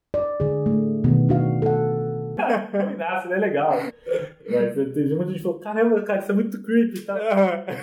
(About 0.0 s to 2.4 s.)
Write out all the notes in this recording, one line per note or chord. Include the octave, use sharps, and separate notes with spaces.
D5
D3 G#4
A3
B2 D#3 B3
D4 F#4 F5
A4 F#5